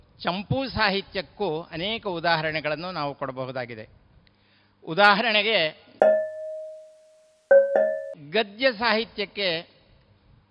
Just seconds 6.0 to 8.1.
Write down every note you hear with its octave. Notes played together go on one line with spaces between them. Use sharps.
D#5
C#5
D#5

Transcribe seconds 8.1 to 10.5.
ಗದ್ಯ ಸಾಹಿತ್ಯಕ್ಕೆ